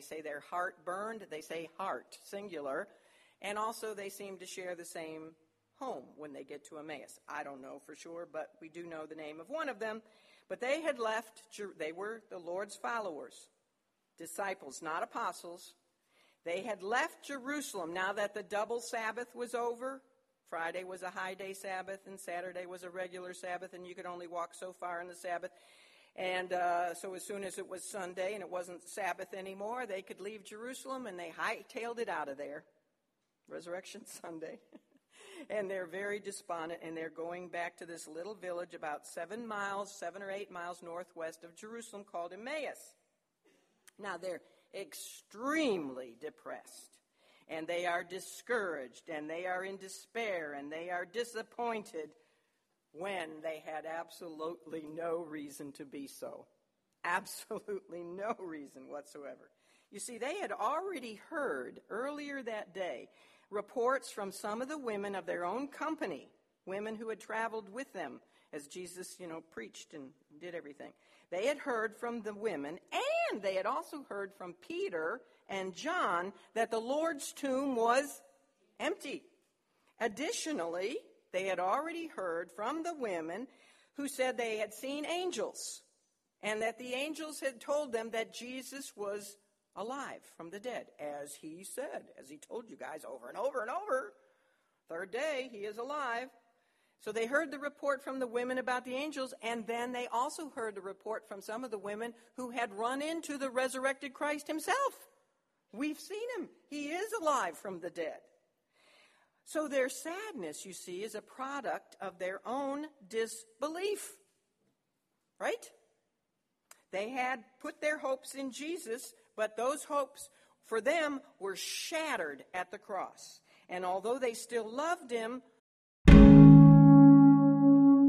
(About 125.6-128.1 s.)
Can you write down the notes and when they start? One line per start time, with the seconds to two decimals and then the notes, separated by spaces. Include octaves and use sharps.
126.08 D#3 G#3 C#4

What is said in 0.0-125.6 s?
say their heart burned, they say heart, singular. And also, they seem to share the same home when they get to Emmaus. I don't know for sure, but we do know the name of one of them. But they had left, they were the Lord's followers, disciples, not apostles. They had left Jerusalem now that the double Sabbath was over. Friday was a high day Sabbath, and Saturday was a regular Sabbath, and you could only walk so far in the Sabbath. And uh, so, as soon as it was Sunday and it wasn't Sabbath anymore, they could leave Jerusalem and they hightailed it out of there. Resurrection Sunday. and they're very despondent, and they're going back to this little village about seven miles, seven or eight miles northwest of Jerusalem called Emmaus. Now, they're extremely depressed, and they are discouraged, and they are in despair, and they are disappointed when they had absolutely no reason to be so. Absolutely no reason whatsoever. You see, they had already heard earlier that day reports from some of the women of their own company, women who had traveled with them as Jesus, you know, preached and did everything. They had heard from the women, and they had also heard from Peter and John that the Lord's tomb was empty. Additionally, they had already heard from the women who said they had seen angels and that the angels had told them that Jesus was alive from the dead, as he said, as he told you guys over and over and over. Third day, he is alive. So they heard the report from the women about the angels, and then they also heard the report from some of the women who had run into the resurrected Christ himself. We've seen him. He is alive from the dead. So their sadness, you see, is a product of their own disbelief. Right? They had put their hopes in Jesus, but those hopes for them were shattered at the cross. And although they still loved him,